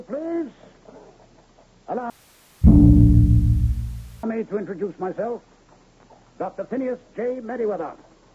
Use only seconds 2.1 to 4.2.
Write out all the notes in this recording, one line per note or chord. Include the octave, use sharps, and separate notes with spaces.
D1 A#1 A3 D4